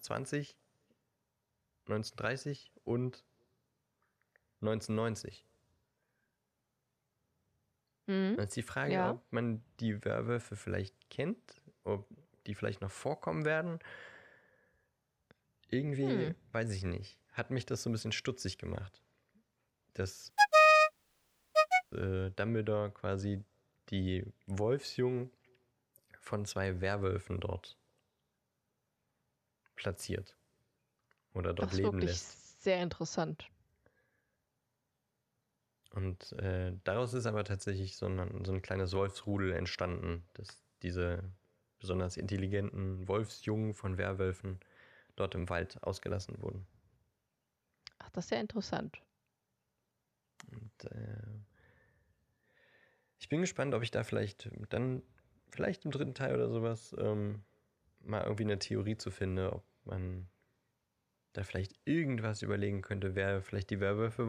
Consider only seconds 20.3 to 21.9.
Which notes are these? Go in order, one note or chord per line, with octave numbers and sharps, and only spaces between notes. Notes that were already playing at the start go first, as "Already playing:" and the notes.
G#5
D#5
D#5
F#5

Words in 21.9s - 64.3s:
äh, Dumbledore quasi die Wolfsjungen von zwei Werwölfen dort platziert. Oder dort Das leben lässt. Sehr interessant. Und äh, daraus ist aber tatsächlich so ein, so ein kleines Wolfsrudel entstanden, dass diese besonders intelligenten Wolfsjungen von Werwölfen dort im Wald ausgelassen wurden. Ach, das ist sehr interessant. Und, äh, ich bin gespannt, ob ich da vielleicht dann, vielleicht im dritten Teil oder sowas, ähm, mal irgendwie eine Theorie zu finde, ob man da vielleicht irgendwas überlegen könnte, wer vielleicht die Werwölfe